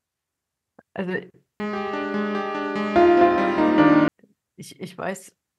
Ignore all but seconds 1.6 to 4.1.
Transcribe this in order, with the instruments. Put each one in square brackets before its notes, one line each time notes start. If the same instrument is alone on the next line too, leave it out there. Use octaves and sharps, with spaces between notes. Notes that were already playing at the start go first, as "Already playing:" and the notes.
Already playing: [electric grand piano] G#3
G4
D4
G#3
G4
D4
G#3
[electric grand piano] D#4 [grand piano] F4
[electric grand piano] C4 [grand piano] F4
[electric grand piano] G3
[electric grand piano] A#3 [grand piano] D#4
[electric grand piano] D#3 [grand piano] D4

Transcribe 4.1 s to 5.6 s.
ich, ich weiß,